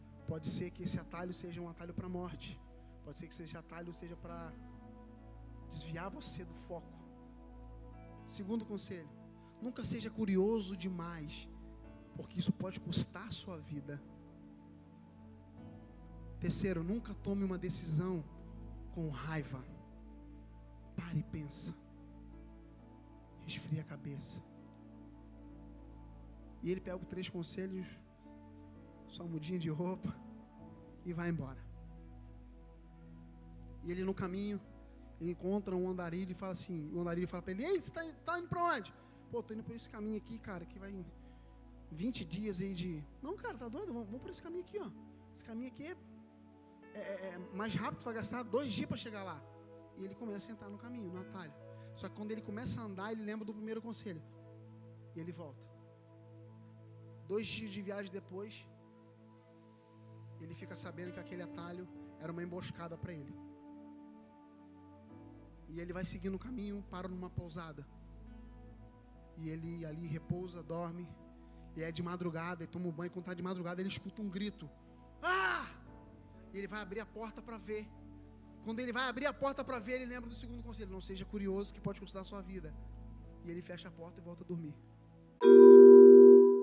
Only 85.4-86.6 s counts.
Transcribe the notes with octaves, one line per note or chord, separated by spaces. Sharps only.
B3 F4 G4 A#4 B5